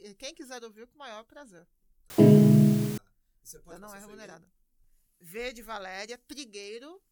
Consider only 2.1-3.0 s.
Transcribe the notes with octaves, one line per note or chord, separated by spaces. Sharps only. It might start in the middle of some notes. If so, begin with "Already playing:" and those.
B2 D3 G#3 E4